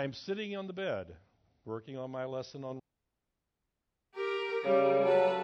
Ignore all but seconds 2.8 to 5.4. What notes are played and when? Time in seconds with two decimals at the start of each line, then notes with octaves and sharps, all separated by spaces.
4.14 G4 A#4
4.64 C#3 G3
5.04 F#3 A4 B4